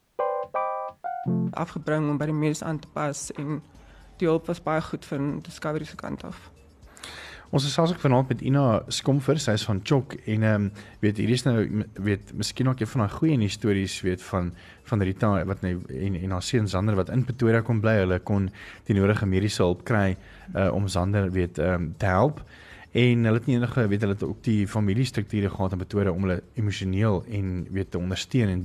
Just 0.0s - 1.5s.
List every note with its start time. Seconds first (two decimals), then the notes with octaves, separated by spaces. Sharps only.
0.19 B4 C5 D5 G5 C6
0.54 C5 D#5 G5 B5 D6
1.04 F5 F#5
1.26 C3 F3 A3